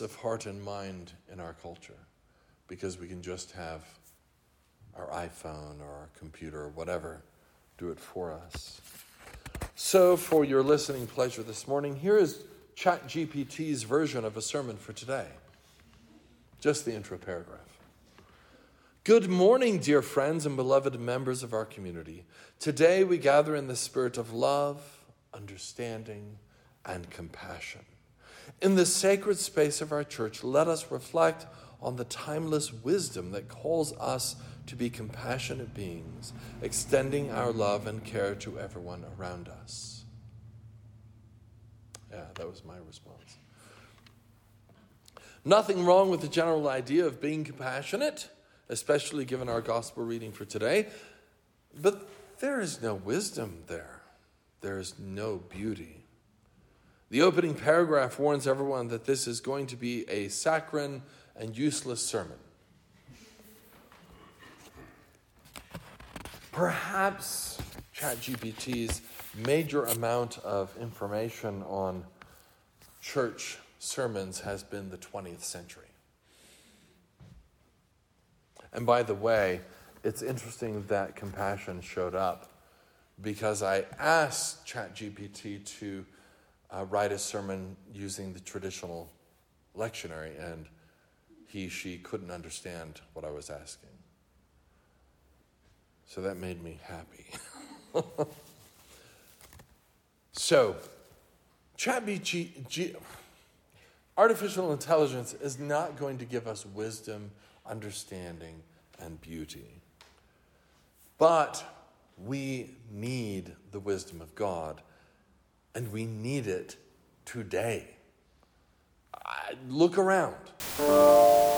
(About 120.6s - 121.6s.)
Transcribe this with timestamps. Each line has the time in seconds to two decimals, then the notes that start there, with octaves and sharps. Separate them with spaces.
120.79 D3
120.87 G2
120.96 F3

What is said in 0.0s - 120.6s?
of heart and mind in our culture because we can just have our iPhone or our computer or whatever do it for us. So, for your listening pleasure this morning, here is ChatGPT's version of a sermon for today. Just the intro paragraph. Good morning, dear friends and beloved members of our community. Today we gather in the spirit of love, understanding, and compassion. In the sacred space of our church, let us reflect on the timeless wisdom that calls us to be compassionate beings, extending our love and care to everyone around us. Yeah, that was my response. Nothing wrong with the general idea of being compassionate, especially given our gospel reading for today, but there is no wisdom there. There is no beauty. The opening paragraph warns everyone that this is going to be a saccharine and useless sermon. Perhaps ChatGPT's major amount of information on church sermons has been the 20th century. And by the way, it's interesting that compassion showed up because I asked ChatGPT to uh, write a sermon using the traditional lectionary, and he, she couldn't understand what I was asking. So that made me happy. so, ChatGPT, artificial intelligence is not going to give us wisdom, understanding, and beauty. But we need the wisdom of God, and we need it today. I, look around.